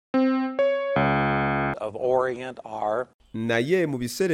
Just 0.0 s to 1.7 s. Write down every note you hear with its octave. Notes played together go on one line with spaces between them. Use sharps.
C4
C#5
C#2